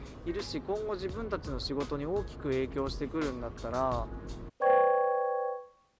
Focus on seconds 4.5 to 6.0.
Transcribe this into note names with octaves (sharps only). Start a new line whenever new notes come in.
B4 C5 D5 G5 C#6 G#6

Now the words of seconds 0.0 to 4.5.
いるし今後自分たちの仕事に大きく影響してくるんだったら、ま